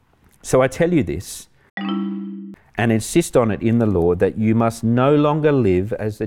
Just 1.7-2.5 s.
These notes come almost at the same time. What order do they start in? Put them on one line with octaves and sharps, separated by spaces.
G3 D#4 C#4 E4